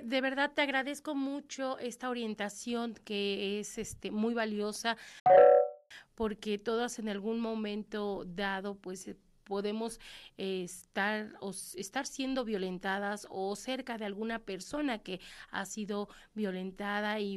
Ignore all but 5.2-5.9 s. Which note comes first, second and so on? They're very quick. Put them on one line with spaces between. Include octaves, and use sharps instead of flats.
F#5 C#5 D5 B4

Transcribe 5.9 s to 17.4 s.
porque todas en algún momento dado pues podemos estar o estar siendo violentadas o cerca de alguna persona que ha sido violentada y